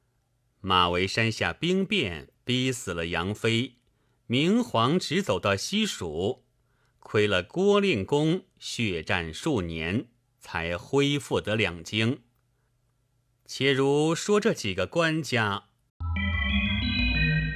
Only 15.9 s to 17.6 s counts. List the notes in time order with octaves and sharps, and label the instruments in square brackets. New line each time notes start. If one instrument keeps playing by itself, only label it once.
[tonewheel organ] E2
G3
C#2
G#3
G2
B3
A#1
D#3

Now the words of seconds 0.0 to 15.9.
马嵬山下兵变，逼死了杨妃。明皇直走到西蜀，亏了郭令公血战数年，才恢复得两京。且如说这几个官家，